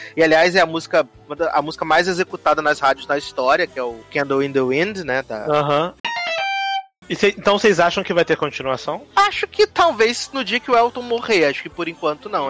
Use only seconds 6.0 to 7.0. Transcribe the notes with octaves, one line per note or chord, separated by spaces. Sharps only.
A#5
F5
E5
G5